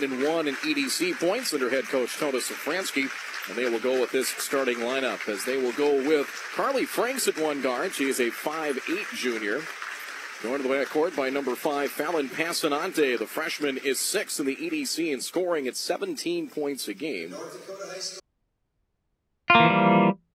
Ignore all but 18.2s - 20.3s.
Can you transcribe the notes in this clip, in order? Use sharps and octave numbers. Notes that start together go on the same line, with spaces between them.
E3 F3 G3 A#3 F4